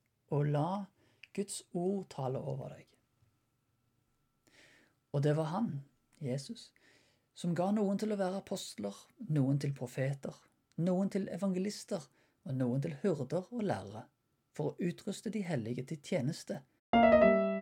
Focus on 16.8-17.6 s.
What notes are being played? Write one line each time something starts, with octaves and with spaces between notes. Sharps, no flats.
A#3 F5
E5
D#5
G3 E5